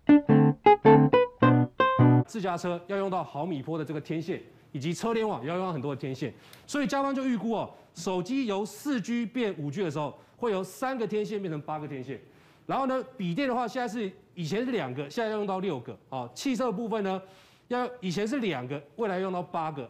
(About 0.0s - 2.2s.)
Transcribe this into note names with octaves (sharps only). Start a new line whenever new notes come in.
D4
D3 A3 C4
G#4
D3 A3 C4 A4
B4
B2 B3 D4 C5
C5
B2 B3 D4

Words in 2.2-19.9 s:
自驾车要用到毫米波的这个天线。以及车联网也要用到很多的天线，所以嘉方就预估哦，手机由四 G 变五 G 的时候，会由三个天线变成八个天线。然后呢，笔电的话，现在是以前是两个，现在要用到六个。哦，汽车的部分呢，要以前是两个，未来要用到八个。